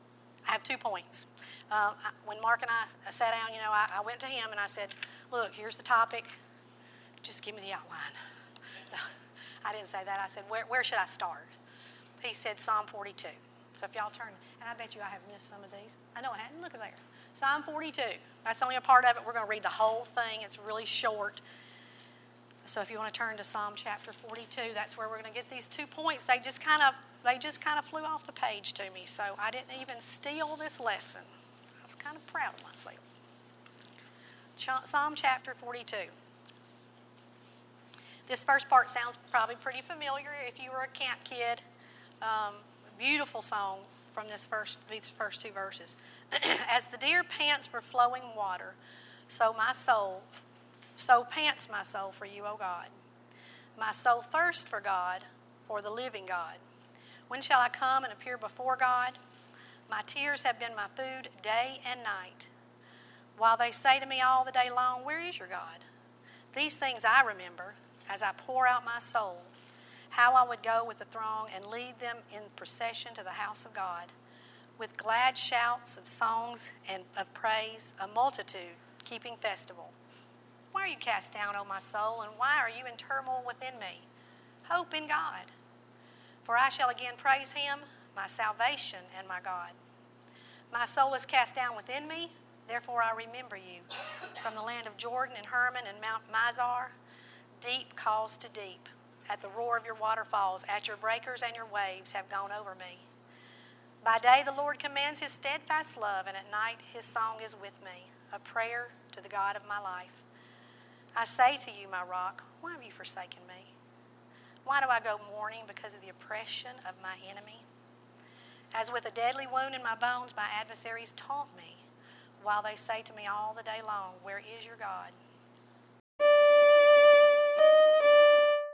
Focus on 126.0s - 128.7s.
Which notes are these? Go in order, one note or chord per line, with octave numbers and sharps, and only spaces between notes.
D5
D#5
D5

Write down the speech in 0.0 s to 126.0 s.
I have two points. Uh, when Mark and I sat down, you know, I, I, went to him and I said, "Look, here's the topic. Just give me the outline." I didn't say that. I said, "Where, where should I start?" He said Psalm 42. So if y'all turn, and I bet you I have missed some of these. I know I hadn't. Look at there. Psalm 42. That's only a part of it. We're going to read the whole thing. It's really short. So if you want to turn to Psalm chapter 42, that's where we're going to get these two points. They just kind of they just kind of flew off the page to me. So I didn't even steal this lesson. I was kind of proud of myself. Psalm chapter 42. This first part sounds probably pretty familiar if you were a camp kid. Um, beautiful song from this first these first two verses. As the deer pants for flowing water, so my soul, so pants my soul for you, O God. My soul thirsts for God, for the living God. When shall I come and appear before God? My tears have been my food day and night. While they say to me all the day long, Where is your God? These things I remember as I pour out my soul, how I would go with the throng and lead them in procession to the house of God, with glad shouts of songs and of praise, a multitude keeping festival. Why are you cast down, O my soul, and why are you in turmoil within me? Hope in God, for I shall again praise him, my salvation and my God. My soul is cast down within me, therefore I remember you. From the land of Jordan and Hermon and Mount Mizar, Deep calls to deep. At the roar of your waterfalls, at your breakers and your waves have gone over me. By day the Lord commands his steadfast love, and at night his song is with me, a prayer to the God of my life. I say to you, my rock, why have you forsaken me? Why do I go mourning because of the oppression of my enemy? As with a deadly wound in my bones, my adversaries taunt me, while they say to me all the day long, Where is your God?